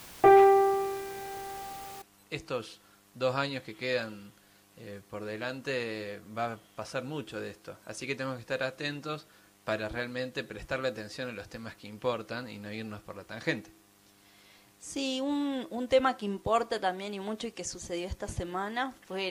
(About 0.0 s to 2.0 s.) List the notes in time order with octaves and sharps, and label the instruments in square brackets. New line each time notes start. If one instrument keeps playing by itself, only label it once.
[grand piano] G4